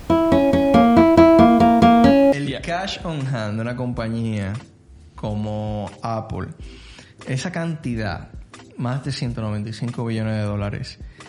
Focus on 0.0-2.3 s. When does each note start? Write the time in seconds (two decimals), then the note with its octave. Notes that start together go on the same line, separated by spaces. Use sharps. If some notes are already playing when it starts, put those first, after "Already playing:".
0.10 E4
0.32 C#4
0.53 C#4
0.74 A#3
0.97 E4
1.17 E4
1.39 A#3
1.60 A#3
1.82 A#3
2.04 C#4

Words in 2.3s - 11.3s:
El cash on hand de una compañía como Apple, esa cantidad, más de 195 billones de dólares,